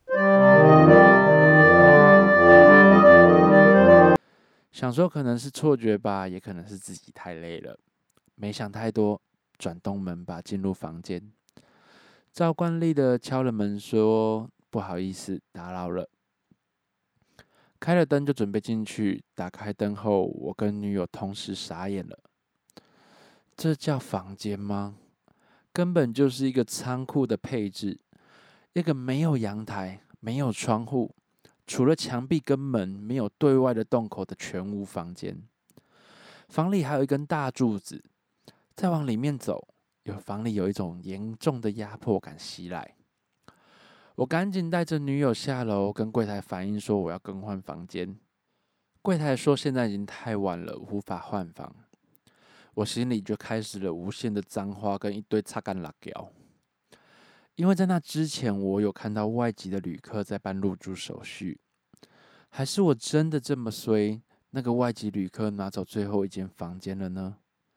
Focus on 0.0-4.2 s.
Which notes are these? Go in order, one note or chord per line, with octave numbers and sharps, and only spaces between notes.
C5
G3 D5
C3
D5
D#3
D#5
F2
G3 D5
C3
D#3
F2
F2
D3
G3
F2
F2
D3
G3
F2
D#5
F2 D5
D#3
D#5
G3
D5
F2
F2 C5
D#3 D5
C5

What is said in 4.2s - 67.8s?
想说可能是错觉吧，也可能是自己太累了，没想太多，转动门把进入房间，照惯例的敲了门，说不好意思打扰了。开了灯就准备进去，打开灯后，我跟女友同时傻眼了。这叫房间吗？根本就是一个仓库的配置，一个没有阳台、没有窗户，除了墙壁跟门没有对外的洞口的全屋房间。房里还有一根大柱子，再往里面走，有房里有一种严重的压迫感袭来。我赶紧带着女友下楼，跟柜台反映说我要更换房间。柜台说现在已经太晚了，无法换房。我心里就开始了无限的脏话跟一堆擦干辣椒。因为在那之前，我有看到外籍的旅客在办入住手续，还是我真的这么衰？那个外籍旅客拿走最后一间房间了呢？